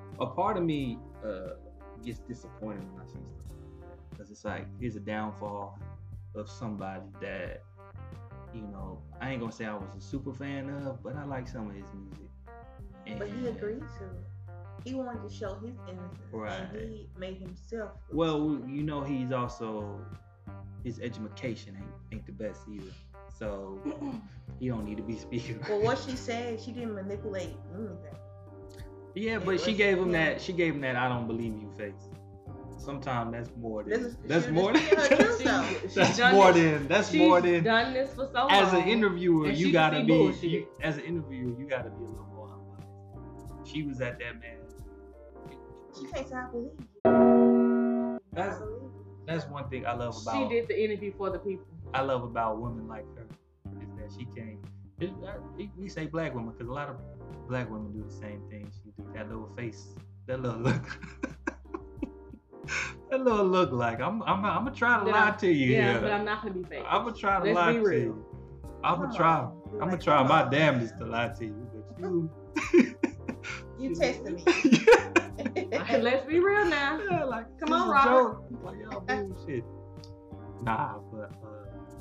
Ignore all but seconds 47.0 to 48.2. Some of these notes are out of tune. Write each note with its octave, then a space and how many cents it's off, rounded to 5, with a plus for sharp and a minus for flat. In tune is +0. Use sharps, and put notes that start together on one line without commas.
A#3 +40 F#4 +45 E5 -40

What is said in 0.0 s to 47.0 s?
A part of me uh, gets disappointed when I see stuff because it's like here's a downfall of somebody that you know I ain't gonna say I was a super fan of, but I like some of his music. But he agreed to. He wanted to show his innocence. Right. And he made himself. Well, you know he's also his education ain't ain't the best either, so he don't need to be speaking. Well, what she said, she didn't manipulate anything. Yeah, It but she gave him yeah. that. She gave him that. I don't believe you face. Sometimes that's more than. This is- that's more than. speaking She- though. she's that's more this- than. That's She's more than. done this for so long. As an interviewer, you gotta be. You, as an interviewer, you gotta be a little more unbiased. She was at that man. She can't say, I believe you.